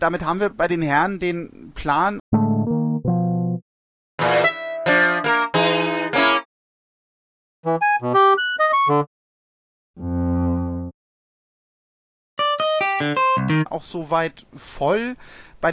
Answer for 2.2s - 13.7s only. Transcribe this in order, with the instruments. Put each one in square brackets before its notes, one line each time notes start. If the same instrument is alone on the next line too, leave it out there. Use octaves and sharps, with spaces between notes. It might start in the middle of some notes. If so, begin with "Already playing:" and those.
[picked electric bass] A2 D3 G#3 A3
D#3 A#3
B2 F3
[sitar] E2 A#2
E5
F3 D4
A#3 A#4
E3 D#4 G#4
A#3 C#4 E4
[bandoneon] E3
G#5
B2
G4
F#6
D#5
C#6
D3
[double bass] F2
[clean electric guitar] D5
D#5
G4
D3
C5
C2
D#3